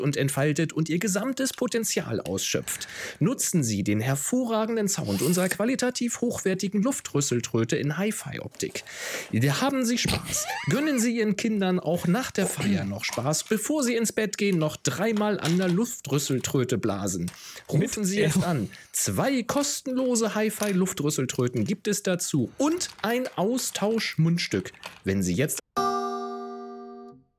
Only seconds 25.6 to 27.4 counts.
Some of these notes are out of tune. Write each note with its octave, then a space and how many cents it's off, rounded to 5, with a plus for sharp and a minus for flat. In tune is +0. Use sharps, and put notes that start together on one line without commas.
A#3 +35 G4 +5